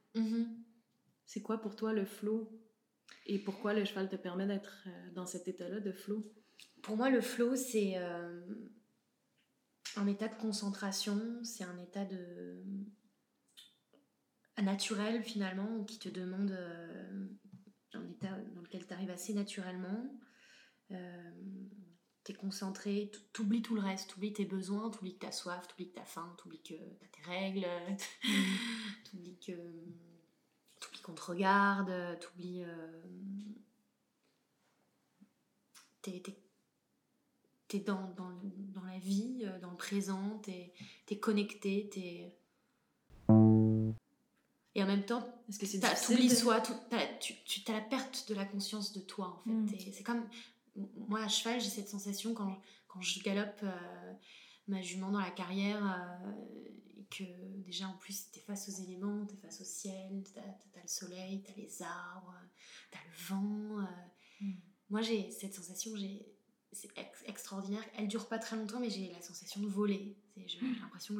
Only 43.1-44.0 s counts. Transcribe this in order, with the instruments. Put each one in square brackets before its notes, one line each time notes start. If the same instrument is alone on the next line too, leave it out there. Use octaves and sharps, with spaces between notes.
[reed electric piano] A2